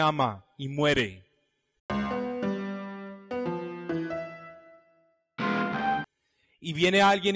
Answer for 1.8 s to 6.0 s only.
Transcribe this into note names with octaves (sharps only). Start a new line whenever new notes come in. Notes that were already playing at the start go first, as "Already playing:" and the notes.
C#2
B3
G3
B3
F3
E3
E5
G#3 B3 F4 C6
D2 G5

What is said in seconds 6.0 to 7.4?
y viene alguien